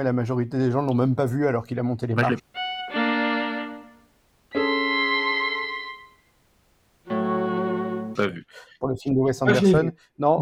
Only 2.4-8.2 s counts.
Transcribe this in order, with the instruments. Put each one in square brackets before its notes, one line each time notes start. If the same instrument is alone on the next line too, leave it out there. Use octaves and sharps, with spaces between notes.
[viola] F#5
A#3 D4
[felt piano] C#4 G#4 A4 [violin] C6 B6
[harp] A2 E4 [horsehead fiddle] F#3 F#4